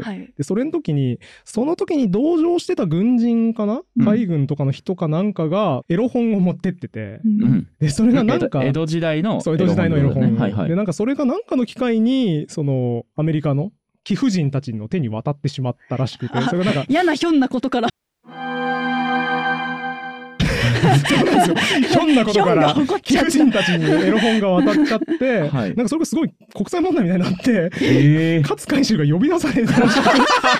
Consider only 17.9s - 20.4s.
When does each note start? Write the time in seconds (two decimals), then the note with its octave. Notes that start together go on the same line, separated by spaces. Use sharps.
18.28 E3 B3 G5 C6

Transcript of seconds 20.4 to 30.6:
そうなんですよ。ひょんなことから貴婦人たちにエロ本が渡っちゃって、 はい。なんかそれがすごい国際問題みたいになってええ勝海舟が呼び出されたらしくて